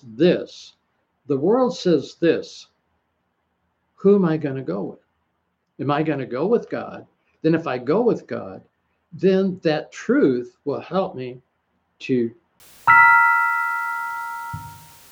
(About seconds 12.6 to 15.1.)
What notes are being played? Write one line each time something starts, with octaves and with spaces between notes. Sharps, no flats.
A#5 E6 F6 B6